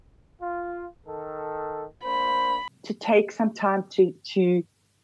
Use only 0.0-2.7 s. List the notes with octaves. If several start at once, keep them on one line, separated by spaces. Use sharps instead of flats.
F4
D#3 A4
A#3 D4 C5 B5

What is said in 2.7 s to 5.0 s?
to take some time to, to